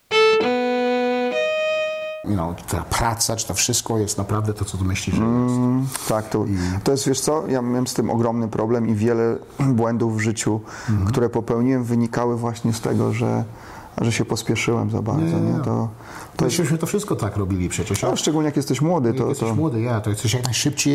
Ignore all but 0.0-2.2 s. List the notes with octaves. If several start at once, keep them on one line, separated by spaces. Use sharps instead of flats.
A4
B3
D#5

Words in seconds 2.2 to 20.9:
you know, ta praca, czy to wszystko jest naprawdę to, co ty myślisz, że jest. Tak, to, to jest, wiesz co, ja miałem z tym ogromny problem i wiele błędów w życiu, które popełniłem, wynikały właśnie z tego, że, że się pospieszyłem za bardzo, nie? To, To to jest, Myśmy to wszystko tak robili przecież. a szczególnie jak jesteś młody, Jak to, jesteś to, młody, ja, to jesteś jak najszybciej,